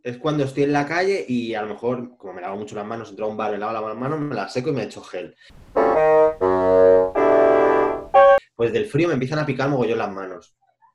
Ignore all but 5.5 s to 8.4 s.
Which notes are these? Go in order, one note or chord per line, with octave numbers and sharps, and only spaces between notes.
D2 F3 G3 A3 C4 C#4
D#3 D#4
F#2
B2 D3 D4 E4 G4 E5
C#5 G5